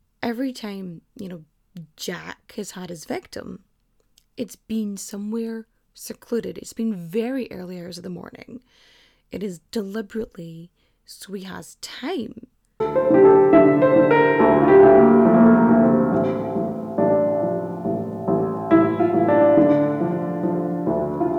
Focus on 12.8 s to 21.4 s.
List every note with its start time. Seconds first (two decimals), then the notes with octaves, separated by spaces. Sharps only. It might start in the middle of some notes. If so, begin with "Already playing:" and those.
Already playing: D2 A4
12.96 C5
13.10 D3 G4
13.24 A4
13.53 D3 E5
13.82 C5
13.96 D3
14.11 A#4
14.39 D2 A4
14.62 F4
14.68 G4
14.83 D2
14.97 A#3
15.25 F3 A3
15.34 A#3
15.42 A3
15.55 A#3
15.69 D2
15.83 C4
16.12 A1
16.55 A1
16.98 A1 D4
17.42 F3
17.85 A1
18.28 A1
18.71 A1 E4
19.00 F4
19.14 A1
19.28 D4
19.57 D3
20.00 F3
20.43 F3
20.87 D2
21.20 F4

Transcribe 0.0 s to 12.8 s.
every time, you know, Jack has had his victim, it's been somewhere secluded. It's been very early hours of the morning. It is deliberately so he has time